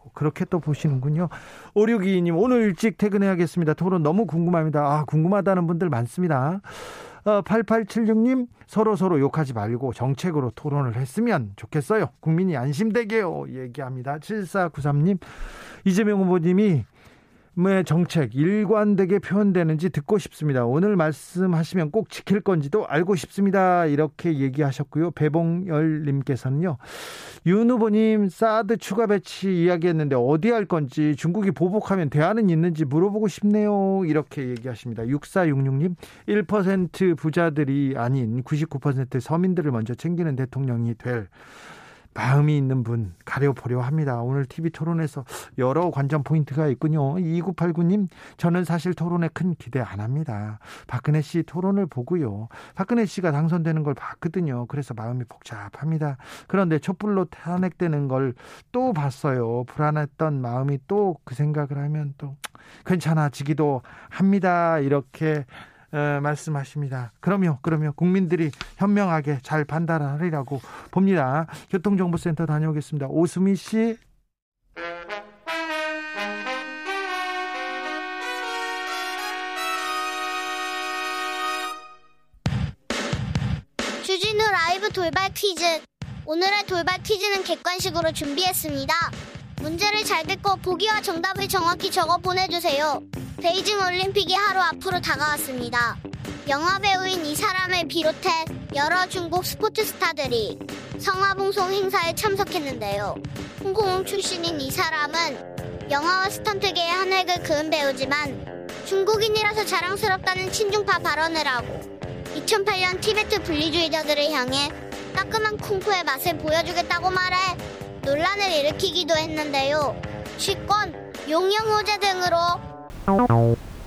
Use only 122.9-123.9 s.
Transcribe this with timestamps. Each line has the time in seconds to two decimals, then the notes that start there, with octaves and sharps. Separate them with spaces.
123.08 G3
123.19 B3
123.30 A#2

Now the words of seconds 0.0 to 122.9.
그렇게 또 보시는군요. 5622님, 오늘 일찍 퇴근해야겠습니다. 토론 너무 궁금합니다. 아, 궁금하다는 분들 많습니다. 어, 8876님, 서로 서로 욕하지 말고 정책으로 토론을 했으면 좋겠어요. 국민이 안심되게요. 얘기합니다. 7493님, 이재명 후보님이 의 정책 일관되게 표현되는지 듣고 싶습니다. 오늘 말씀하시면 꼭 지킬 건지도 알고 싶습니다. 이렇게 얘기하셨고요. 배봉열 님께서는요. 윤 후보님 사드 추가 배치 이야기했는데 어디 할 건지 중국이 보복하면 대안은 있는지 물어보고 싶네요. 이렇게 얘기하십니다. 6466님 1% 부자들이 아닌 99% 서민들을 먼저 챙기는 대통령이 될 마음이 있는 분 가려보려 합니다. 오늘 TV 토론에서 여러 관전 포인트가 있군요. 2989님, 저는 사실 토론에 큰 기대 안 합니다. 박근혜 씨 토론을 보고요. 박근혜 씨가 당선되는 걸 봤거든요. 그래서 마음이 복잡합니다. 그런데 촛불로 탄핵되는 걸 또 봤어요. 불안했던 마음이 또 그 생각을 하면 또 괜찮아지기도 합니다. 이렇게 에, 말씀하십니다. 그럼요, 그럼요. 국민들이 현명하게 잘 판단하리라고 봅니다. 교통정보센터 다녀오겠습니다. 오수미 씨. 주진우 라이브 돌발 퀴즈. 오늘의 돌발 퀴즈는 객관식으로 준비했습니다. 문제를 잘 듣고 보기와 정답을 정확히 적어 보내주세요. 베이징 올림픽이 하루 앞으로 다가왔습니다. 영화 배우인 이 사람을 비롯해 여러 중국 스포츠 스타들이 성화봉송 행사에 참석했는데요. 홍콩 출신인 이 사람은 영화와 스턴트계의 한 획을 그은 배우지만 중국인이라서 자랑스럽다는 친중파 발언을 하고 2008년 티베트 분리주의자들을 향해 따끔한 쿵푸의 맛을 보여주겠다고 말해 논란을 일으키기도 했는데요. 취권, 용영호제 등으로